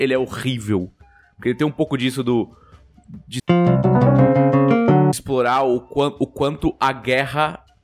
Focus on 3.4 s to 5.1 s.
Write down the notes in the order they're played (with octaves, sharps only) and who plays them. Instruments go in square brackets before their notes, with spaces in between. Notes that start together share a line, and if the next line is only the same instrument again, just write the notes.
[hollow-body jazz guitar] F3
C2
[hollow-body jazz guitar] C2 [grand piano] F#3
[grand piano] B3
[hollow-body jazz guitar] C2
[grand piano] C#4
[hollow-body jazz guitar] C#3 [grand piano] C4
[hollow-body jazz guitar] C#3
C#3
A#3
[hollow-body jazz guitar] D3 [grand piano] F#3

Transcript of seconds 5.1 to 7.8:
explorar o, o quanto a guerra,